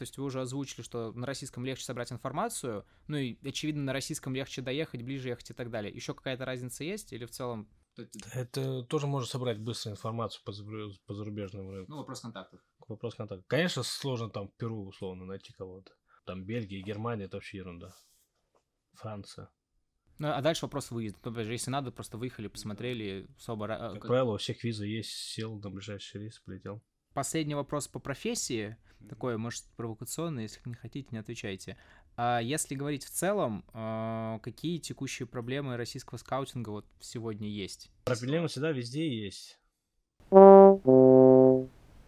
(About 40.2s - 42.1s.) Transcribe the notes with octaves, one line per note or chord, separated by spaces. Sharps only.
G3
C3